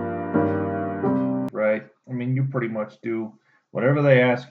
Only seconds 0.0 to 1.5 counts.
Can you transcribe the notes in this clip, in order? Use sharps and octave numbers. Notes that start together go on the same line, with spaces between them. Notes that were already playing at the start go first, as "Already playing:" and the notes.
Already playing: G2 F3 A#3
G2 D#3 G3 A#3 C#4
C3 G3 C4 G4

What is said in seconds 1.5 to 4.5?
right I mean you pretty much do whatever they ask